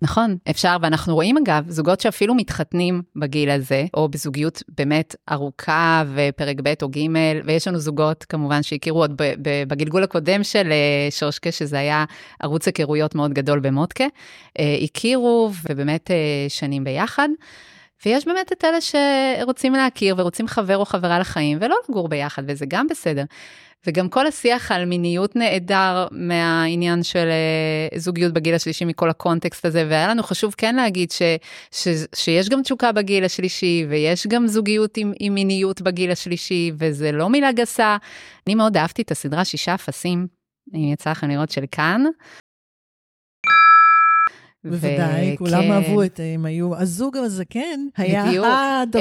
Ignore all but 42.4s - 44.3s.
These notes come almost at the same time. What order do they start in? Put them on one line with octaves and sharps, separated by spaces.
D7 E6 G#6